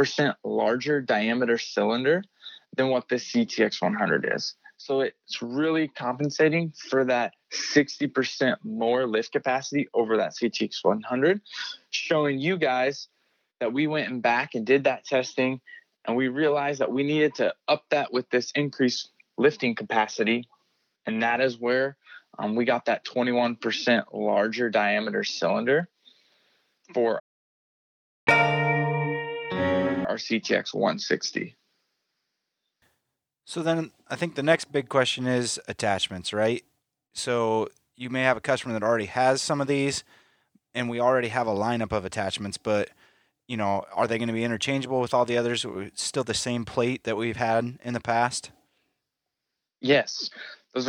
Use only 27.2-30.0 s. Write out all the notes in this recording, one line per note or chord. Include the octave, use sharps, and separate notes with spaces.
D3 D4 A#4 D#5 F5
F#2 C3 F#3 C#4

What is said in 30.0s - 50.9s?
our CTX 160. So then I think the next big question is attachments, right? So you may have a customer that already has some of these and we already have a lineup of attachments, but you know, are they going to be interchangeable with all the others? Still the same plate that we've had in the past? Yes. Those